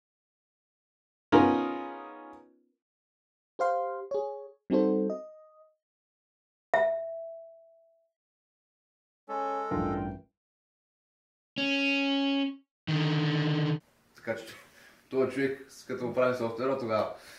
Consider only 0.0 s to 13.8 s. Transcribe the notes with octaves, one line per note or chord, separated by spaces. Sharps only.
B3 C#4 D#4 F4 G#4 A#4
G4 C5 F5 C6
G#4 C#5
G3 C4 D#4 F#4 A4 C5
D#5
E5
G#3 C#4 A4
A1 G2 D4 F4 A#4 G5
C#4
D3 D#3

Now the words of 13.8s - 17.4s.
Така че този човек, с като го правим софтуера, тогава